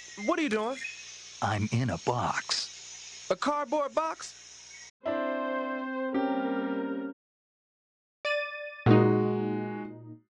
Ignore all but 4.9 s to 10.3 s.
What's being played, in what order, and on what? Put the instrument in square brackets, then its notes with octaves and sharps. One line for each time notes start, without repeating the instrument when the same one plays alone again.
[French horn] C4 [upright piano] D4 E4 [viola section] C5
[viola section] G3 A#3 A#4 [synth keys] C#4 C#5 [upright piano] G4
[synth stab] D5 A6 D#7
[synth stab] A#2 D#4 [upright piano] G#3 F#4